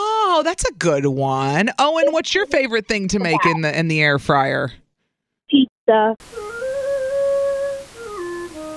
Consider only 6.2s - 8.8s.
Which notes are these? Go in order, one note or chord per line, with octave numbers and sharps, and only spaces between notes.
A#4
G#4
A#4
C5
C#5
C5
C#5
C5
C#5
A#4
G#4
F4
F4
D#4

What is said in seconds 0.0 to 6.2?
Oh, that's a good one. Owen, what's your favorite thing to make in the in the air fryer? Pizza.